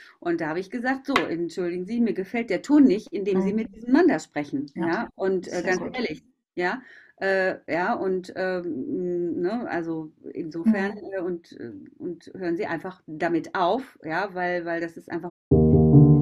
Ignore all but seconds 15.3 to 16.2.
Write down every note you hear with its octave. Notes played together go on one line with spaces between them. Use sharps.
D#2
D#2
D3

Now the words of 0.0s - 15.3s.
Und da habe ich gesagt, so, entschuldigen Sie, mir gefällt der Ton nicht, indem mhm. Sie mit diesem Mann da sprechen. Ja, ja? Und äh, ganz gut. ehrlich, ja, äh, ja, und ähm, ne, also insofern mhm. äh, und, äh, und hören Sie einfach damit auf, ja, weil, weil das ist einfach